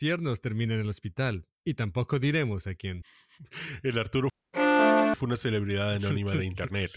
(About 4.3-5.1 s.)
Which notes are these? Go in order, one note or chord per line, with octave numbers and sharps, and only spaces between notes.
F3 D4
A3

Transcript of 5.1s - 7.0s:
fue una celebridad anónima de internet